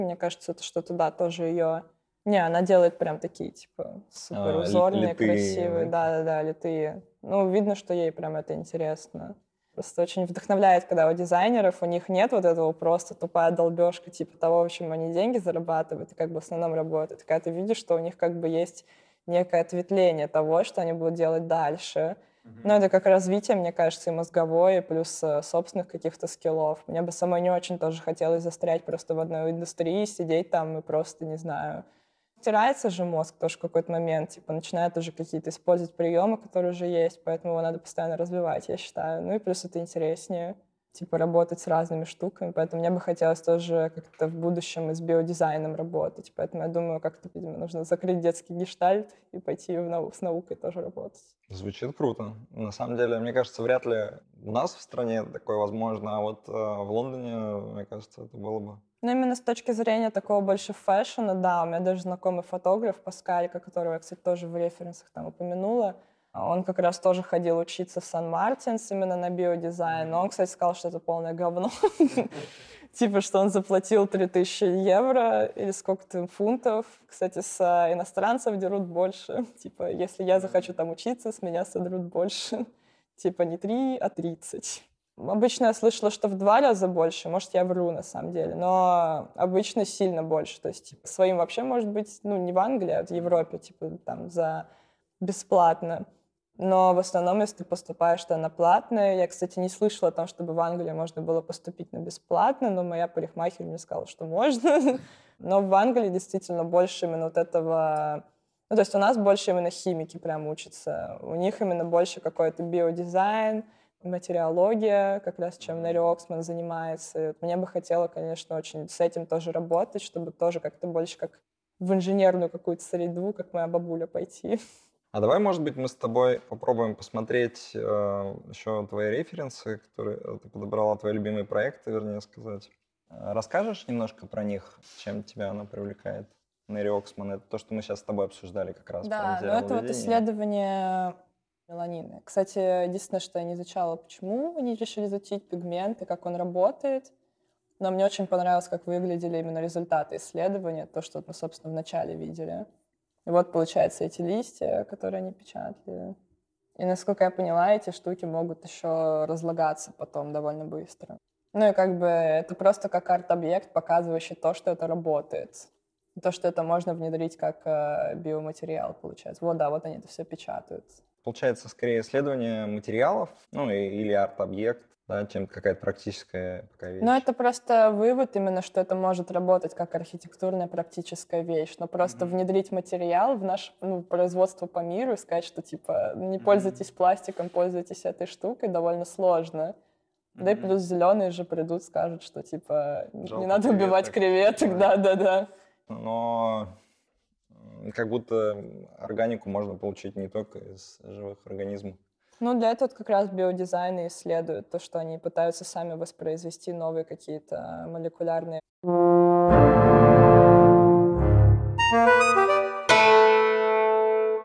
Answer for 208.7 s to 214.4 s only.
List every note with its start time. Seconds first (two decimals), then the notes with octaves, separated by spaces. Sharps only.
208.86 F3
209.49 A#1 A2 D3
211.15 C#2 G#2
211.79 A#5
211.92 A#3
212.06 B4
212.20 D#6
212.36 G4
212.49 D5
212.89 A3 B4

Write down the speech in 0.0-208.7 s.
Мне кажется, это что-то, да, тоже ее... Не, она делает прям такие, типа, супер узорные, а, литые, красивые. Да-да-да, литые. Ну, видно, что ей прям это интересно. Просто очень вдохновляет, когда у дизайнеров у них нет вот этого просто тупая долбежка, типа того, в чем они деньги зарабатывают и как бы в основном работают. Когда ты видишь, что у них как бы есть некое ответвление того, что они будут делать дальше. Но это как развитие, мне кажется, и мозговое, плюс э, собственных каких-то скиллов. Мне бы самой не очень тоже хотелось застрять просто в одной индустрии, сидеть там и просто, не знаю, Теряется же мозг тоже в какой-то момент, типа начинает уже какие-то использовать приемы, которые уже есть, поэтому его надо постоянно развивать, я считаю. Ну и плюс это интереснее типа работать с разными штуками, поэтому мне бы хотелось тоже как-то в будущем и с биодизайном работать, поэтому я думаю, как-то, видимо, нужно закрыть детский гештальт и пойти в нау с наукой тоже работать. Звучит круто. На самом деле, мне кажется, вряд ли у нас в стране такое возможно, а вот э, в Лондоне, мне кажется, это было бы ну, именно с точки зрения такого больше фэшена, да, у меня даже знакомый фотограф Паскалька, которого я, кстати, тоже в референсах там упомянула, он как раз тоже ходил учиться в Сан-Мартинс именно на биодизайн, но он, кстати, сказал, что это полное говно. Типа, что он заплатил 3000 евро или сколько-то фунтов. Кстати, с а, иностранцев дерут больше. Типа, если я захочу там учиться, с меня содрут больше. Типа, не 3, а 30. Обычно я слышала, что в два раза больше. Может, я вру на самом деле. Но обычно сильно больше. То есть, типа, своим вообще может быть, ну, не в Англии, а в Европе, типа, там, за бесплатно. Но в основном, если ты поступаешь то на платное, я, кстати, не слышала о том, чтобы в Англии можно было поступить на бесплатно, но моя парикмахер мне сказала, что можно. Но в Англии действительно больше именно вот этого... Ну, то есть у нас больше именно химики прям учатся. У них именно больше какой-то биодизайн, материология, как раз чем Нэри Оксман занимается. И вот мне бы хотело, конечно, очень с этим тоже работать, чтобы тоже как-то больше как в инженерную какую-то среду, как моя бабуля, пойти. А давай, может быть, мы с тобой попробуем посмотреть э, еще твои референсы, которые ты подобрала, твои любимые проекты, вернее сказать. Э, расскажешь немножко про них, чем тебя она привлекает? Мэри Оксман, это то, что мы сейчас с тобой обсуждали как раз. Да, но ну это вот исследование меланины. Кстати, единственное, что я не изучала, почему они решили изучить пигмент и как он работает. Но мне очень понравилось, как выглядели именно результаты исследования, то, что мы, собственно, в начале видели. И вот, получается, эти листья, которые они печатали. И, насколько я поняла, эти штуки могут еще разлагаться потом довольно быстро. Ну и как бы это просто как арт-объект, показывающий то, что это работает. То, что это можно внедрить как э, биоматериал, получается. Вот, да, вот они это все печатают. Получается, скорее исследование материалов, ну или арт-объект, да, чем какая-то практическая пока вещь. Ну, это просто вывод именно, что это может работать как архитектурная практическая вещь, но просто mm-hmm. внедрить материал в наше ну, производство по миру и сказать, что, типа, не пользуйтесь mm-hmm. пластиком, пользуйтесь этой штукой, довольно сложно. Mm-hmm. Да и плюс зеленые же придут, скажут, что, типа, Жалко не надо убивать креветок, да-да-да. Но как будто органику можно получить не только из живых организмов. Ну, для этого как раз биодизайны исследуют то, что они пытаются сами воспроизвести новые какие-то молекулярные